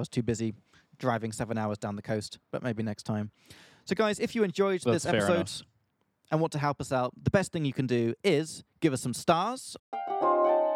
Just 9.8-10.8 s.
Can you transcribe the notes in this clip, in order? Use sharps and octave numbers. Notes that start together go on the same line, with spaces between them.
F5 G5
G4 F#5
C#4 D#4 F4 C5
F#5 G5 A5